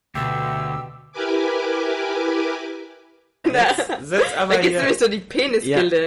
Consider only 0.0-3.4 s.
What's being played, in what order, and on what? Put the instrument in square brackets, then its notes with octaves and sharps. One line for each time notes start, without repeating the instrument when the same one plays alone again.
[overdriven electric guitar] D2 [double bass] B2 [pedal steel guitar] G4 [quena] E6
[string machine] E4 G4 A#4 B4 G#5 D6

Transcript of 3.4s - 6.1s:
Jetzt setz aber Da gibt's hier. nämlich so die Penisbilder.